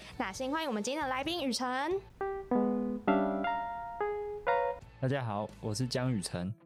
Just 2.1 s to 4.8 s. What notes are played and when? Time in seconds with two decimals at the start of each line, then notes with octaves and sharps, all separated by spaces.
2.21 G4
2.51 G#3 B3
3.07 G3 C#4 D4 E5 F5
3.44 F5 A#5
4.01 G#4
4.47 B4 C#5 F5 A#5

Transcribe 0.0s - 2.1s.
那先欢迎我们今天的来宾雨辰。